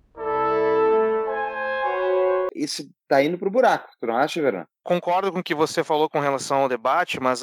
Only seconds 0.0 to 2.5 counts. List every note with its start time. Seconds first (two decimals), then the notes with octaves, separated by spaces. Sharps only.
0.17 C2 E4 A4 D5
0.87 A3
1.27 C5 G#5
1.85 F#4 B4 C#5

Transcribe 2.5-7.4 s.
isso tá indo pro buraco, tu não acha, Verão? Concordo com o que você falou com relação ao debate, mas